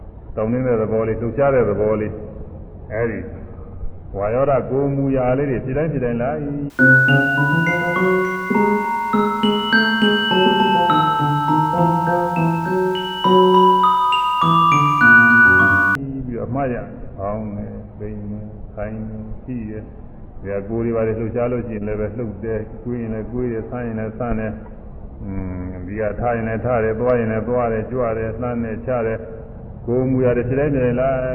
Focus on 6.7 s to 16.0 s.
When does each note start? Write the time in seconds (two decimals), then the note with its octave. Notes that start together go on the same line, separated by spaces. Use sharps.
6.79 C3 F#6
7.08 C#3 F7
7.37 D3 B5
7.52 E3
7.67 F3 C7
7.81 F3
7.96 F#3 C#6
8.25 C7
8.50 G3
8.55 G#3 A#5
8.84 A#5
9.13 G#3 E6
9.43 G#3 F#7
9.72 A3 G6
10.02 G#3 F#7
10.31 F#3 A5
10.46 G3
10.60 G3 A5
10.75 F3
10.90 D#3 E6
11.19 D3 E6
11.48 D#3 A#5
11.73 F3
11.78 E3 A#5
12.07 F3 G6
12.36 E3 E7
12.65 F#3 G6
12.95 F#7
13.24 F#3 B5
13.54 B5
13.83 D#6
14.12 F7
14.42 E3 D6
14.71 D3 D7
15.01 A#2 F#6
15.16 A#2
15.30 A#2 F#6
15.45 F#2
15.59 G2 C#6